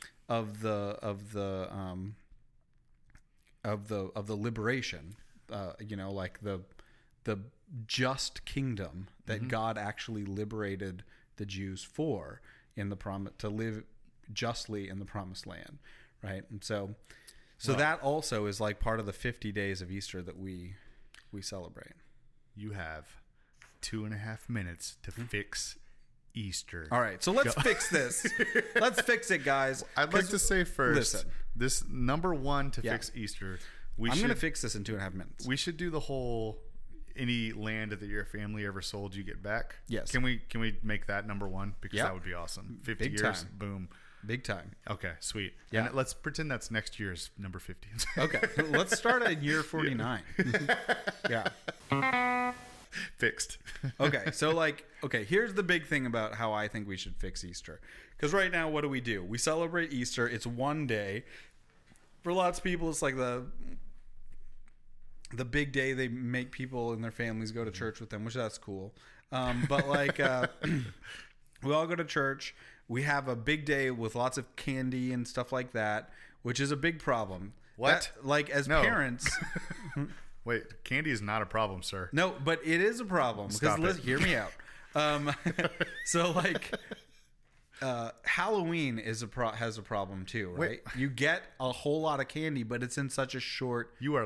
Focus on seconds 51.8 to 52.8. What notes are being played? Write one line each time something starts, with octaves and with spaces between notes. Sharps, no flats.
C#3
C4
B3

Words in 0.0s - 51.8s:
of the of the um, of the of the liberation. Uh, you know, like the the just kingdom that God actually liberated the Jews for in the promise to live justly in the promised land, right? And so, so that also is like part of the fifty days of Easter that we we celebrate. You have two and a half minutes to Hmm? fix Easter. All right, so let's fix this. let's fix it, guys. I'd like to say first, listen. this number one to Yeah. fix Easter. We I'm should going to fix this in two and a half minutes. we should do the whole any land that your family ever sold you get back. Yes. Can we can we make that number one because Yep. that would be awesome. Fifty Big years, time. boom. Big time. Okay, sweet. Yeah. And let's pretend that's next year's number fifty. Okay, let's start at year 49. yeah.